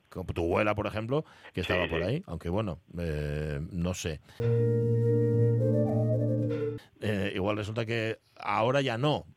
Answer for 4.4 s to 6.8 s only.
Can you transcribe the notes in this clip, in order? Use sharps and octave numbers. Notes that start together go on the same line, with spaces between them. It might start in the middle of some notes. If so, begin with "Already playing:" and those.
Already playing: A#2 A#4
A3 D4
A#2
A3 D4
A#2
A3 D4 C5
D5
A#2 D#5 G5
A3 D4 C5 D5
C5
D3 C5
A#4
A4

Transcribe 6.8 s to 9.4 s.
Eh, igual resulta que ahora ya no.